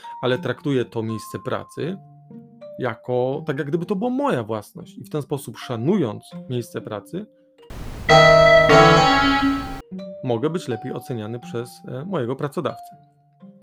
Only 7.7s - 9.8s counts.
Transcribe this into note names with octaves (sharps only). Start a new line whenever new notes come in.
D#3 C4 E5
D3 E3 C4 C#4
C4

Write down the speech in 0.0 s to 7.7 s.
ale traktuję to miejsce pracy jako, tak jak gdyby to była moja własność. I w ten sposób, szanując miejsce pracy,